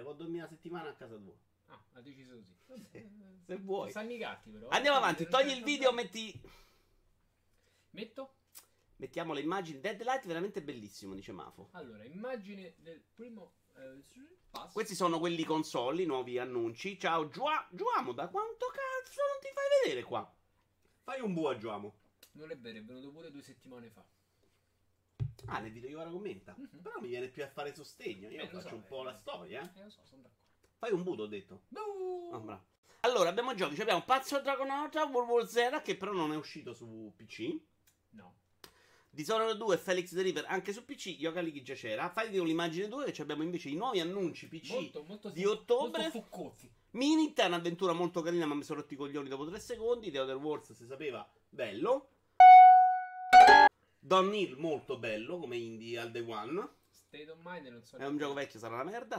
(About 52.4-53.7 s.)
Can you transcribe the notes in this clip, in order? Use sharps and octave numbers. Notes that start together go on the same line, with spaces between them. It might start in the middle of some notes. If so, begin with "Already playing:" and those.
Already playing: F#5
F#5
G5
A#3 D4 G4 G#5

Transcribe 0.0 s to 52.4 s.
Può dormire una settimana a casa tua. Ah, ha deciso così. Se vuoi. Stanno i gatti però. Andiamo avanti. Togli il video, metti. Metto? Mettiamo le immagini. Deadlight veramente bellissimo, dice Mafo. Allora, immagine del primo... eh. Questi sono quelli consoli, nuovi annunci. Ciao Giua- Giuamo, da quanto cazzo non ti fai vedere qua? Fai un bu a Giuamo. Non è vero, è venuto pure due settimane fa. Ah, nel video io ora commenta. Però mi viene più a fare sostegno. Io. Eh, faccio so, un po' eh. la storia, eh. Eh, lo so, sono d'accordo. Fai un buto, ho detto. Ah, bravo. Allora, abbiamo giochi. Ci abbiamo Pazzo Dragonauta, World War Z, che però non è uscito su PC. No. Dishonored 2 e Felix the Reaper anche su PC. Yoga League già c'era. Fai vedere l'immagine 2 che abbiamo invece i nuovi annunci PC Molto, molto di ottobre. Molto fuccozzi. Mini, è un'avventura molto carina, ma mi sono rotti i coglioni dopo 3 secondi. The Other Wars, si sapeva, bello.